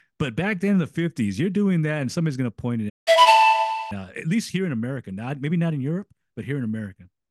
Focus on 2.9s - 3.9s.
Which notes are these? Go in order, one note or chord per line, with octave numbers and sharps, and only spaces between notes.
E5
B5
A5